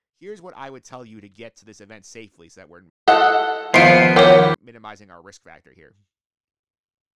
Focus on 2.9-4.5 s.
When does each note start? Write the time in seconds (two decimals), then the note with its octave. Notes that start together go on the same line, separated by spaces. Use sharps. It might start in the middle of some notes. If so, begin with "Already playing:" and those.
3.08 A4 D#5 F#5
3.74 D#2 F3 B3 F4 C5 C7 D7
4.16 F#3 G4 A#4 C#5 G5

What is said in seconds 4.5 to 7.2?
minimizing our risk factor here?